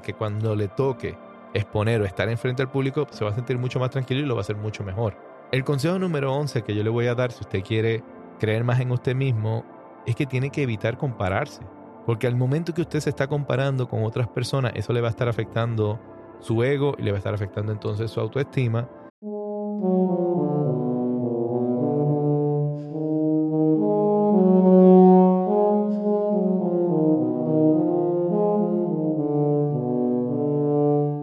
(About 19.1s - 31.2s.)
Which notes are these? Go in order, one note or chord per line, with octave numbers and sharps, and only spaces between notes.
G#3
F#3
F3
D3
B2
A#2
B2
D3
D3
D#3
D#3
G#3
F#3
F#3
G#3
G#3
F#3
F3
D#3
B2
D#3
F3
G#3
F3
D#3
D3
B2
D3